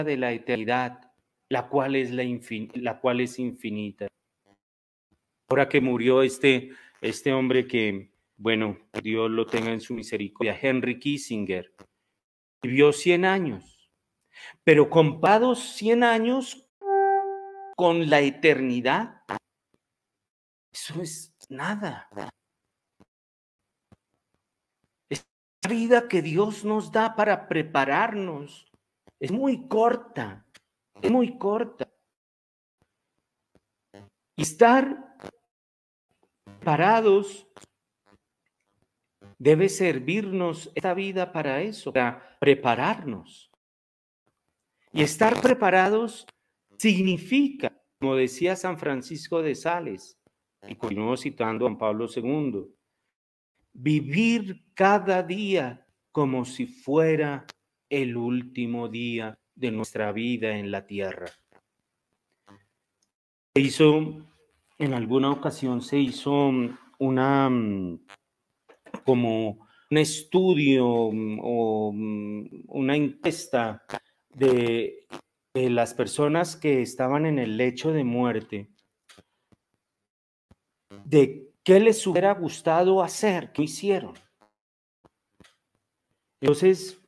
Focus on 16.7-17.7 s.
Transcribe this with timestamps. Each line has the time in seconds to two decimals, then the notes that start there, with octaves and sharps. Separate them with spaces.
16.84 G4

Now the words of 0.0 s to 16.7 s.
de la eternidad, la cual es, la, la cual es infinita. Ahora que murió este este hombre que, bueno, Dios lo tenga en su misericordia, Henry Kissinger, vivió 100 años, pero comparados 100 años